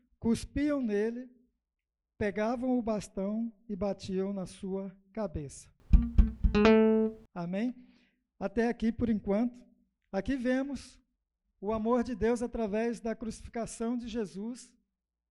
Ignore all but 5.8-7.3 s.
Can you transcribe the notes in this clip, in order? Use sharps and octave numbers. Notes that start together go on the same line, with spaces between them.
A#3
A3
A3
G#3
A3